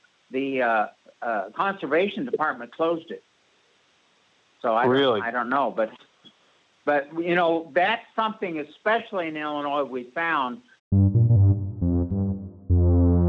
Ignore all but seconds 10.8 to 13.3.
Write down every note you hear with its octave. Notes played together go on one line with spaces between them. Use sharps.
G2
A#2
A#2
G2
F2
G2
F2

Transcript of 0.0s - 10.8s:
The uh, uh, conservation department closed it. So I really? don't, I don't know, but but you know that's something, especially in Illinois, we found